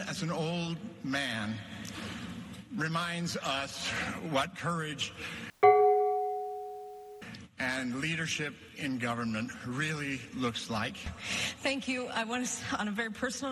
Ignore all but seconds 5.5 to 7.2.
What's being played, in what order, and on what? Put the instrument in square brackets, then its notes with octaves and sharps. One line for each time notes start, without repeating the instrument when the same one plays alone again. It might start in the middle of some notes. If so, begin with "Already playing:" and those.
[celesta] G#4 F#5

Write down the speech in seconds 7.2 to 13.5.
and leadership in government really looks like. Thank you. I want to, on a very personal